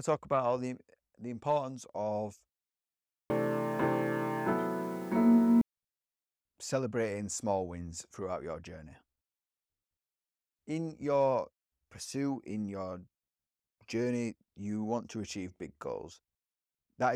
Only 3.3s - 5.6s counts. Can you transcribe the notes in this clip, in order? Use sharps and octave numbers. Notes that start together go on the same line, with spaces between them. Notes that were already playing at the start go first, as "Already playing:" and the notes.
Already playing: C3 E3 A3 D4
C3 E3 A3 D4
F#3 B3 E4 A4
F#3 A#3 B3 E4 A4